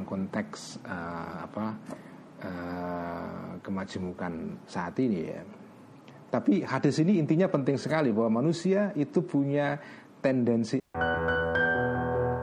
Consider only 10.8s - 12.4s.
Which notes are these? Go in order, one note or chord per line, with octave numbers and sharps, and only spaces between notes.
E2
F#6
E2
F#6
E2
E2 G6
B2
E2
B2